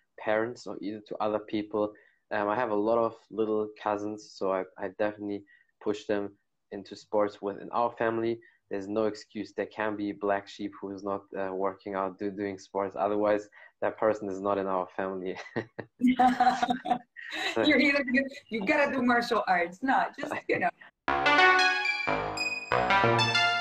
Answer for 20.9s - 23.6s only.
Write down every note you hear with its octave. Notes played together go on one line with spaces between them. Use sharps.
C#2
D4
F#4
G#5
D7
G#1
D#7
B1
G3
A#2
A5
F5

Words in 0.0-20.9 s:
parents or either to other people. Um, I have a lot of little cousins, so I, I definitely push them into sports within our family there's no excuse. There can be black sheep who is not uh, working out, do, doing sports. Otherwise, that person is not in our family. You're either you gotta do martial arts, not just you know.